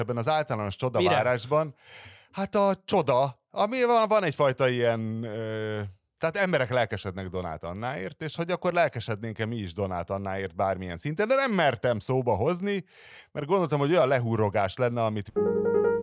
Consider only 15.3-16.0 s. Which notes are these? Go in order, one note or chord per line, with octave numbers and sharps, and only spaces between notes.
G#2 F#3 G#4
A#4
G#4
A#4
G#4
A#4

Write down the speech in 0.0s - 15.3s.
ebben az általános csodavárásban, Mire? hát a csoda, ami van, van egyfajta ilyen... Ö, tehát emberek lelkesednek Donát Annáért, és hogy akkor lelkesednénk-e mi is Donát Annáért bármilyen szinten, de nem mertem szóba hozni, mert gondoltam, hogy olyan lehúrogás lenne, amit